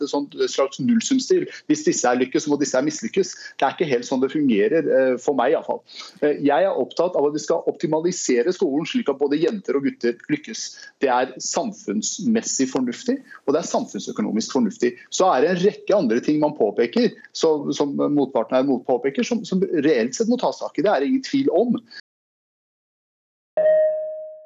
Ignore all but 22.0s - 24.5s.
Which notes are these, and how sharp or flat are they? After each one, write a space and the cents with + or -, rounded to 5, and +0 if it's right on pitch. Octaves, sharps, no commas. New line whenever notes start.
D#5 +0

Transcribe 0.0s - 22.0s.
til et slags nullsumstil. Hvis disse er lykkes, må disse er mislykkes. Det er ikke helt sånn det fungerer, uh, for meg iallfall. Uh, jeg er opptatt av at vi skal optimalisere skolen slik at både jenter og gutter lykkes. Det er samfunnsmessig fornuftig, og det er samfunnsøkonomisk fornuftig. Så er det en rekke andre ting man man påpeker, så, som motparten her påpeker, som, som, reelt sett må tas tak i. Det er ingen tvil om.